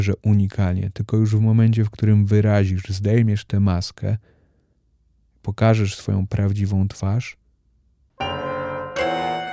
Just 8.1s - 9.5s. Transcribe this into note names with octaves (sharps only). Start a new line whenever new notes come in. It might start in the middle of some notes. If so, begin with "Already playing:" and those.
F#1 D3 C5 G5 F7
E2 A#2 E4 C5 C#5 F#5 G6 C7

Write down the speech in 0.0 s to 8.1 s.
że unikanie, tylko już w momencie, w którym wyrazisz, zdejmiesz tę maskę, pokażesz swoją prawdziwą twarz,